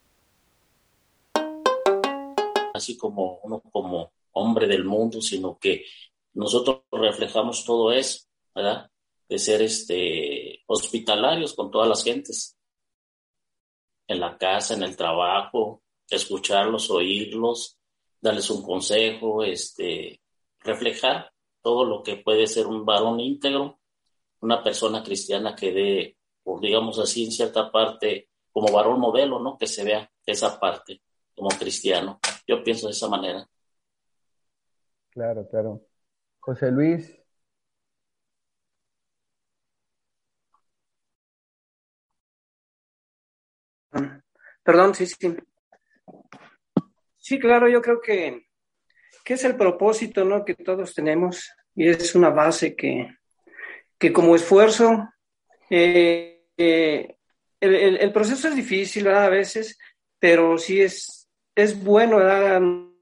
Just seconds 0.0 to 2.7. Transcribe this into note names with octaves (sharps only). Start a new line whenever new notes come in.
D#4
C5
G3
C#4
G#4
G#4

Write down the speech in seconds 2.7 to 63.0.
así como uno como hombre del mundo, sino que nosotros reflejamos todo eso, ¿verdad? De ser este hospitalarios con todas las gentes. En la casa, en el trabajo, escucharlos, oírlos, darles un consejo, este, reflejar todo lo que puede ser un varón íntegro, una persona cristiana que dé, por digamos así, en cierta parte, como varón modelo, ¿no? Que se vea esa parte como cristiano. Yo pienso de esa manera. Claro, claro. José Luis. Perdón, sí, sí. Sí, claro, yo creo que, que es el propósito ¿no? que todos tenemos y es una base que, que como esfuerzo eh, eh, el, proceso es difícil a veces, pero sí es, es bueno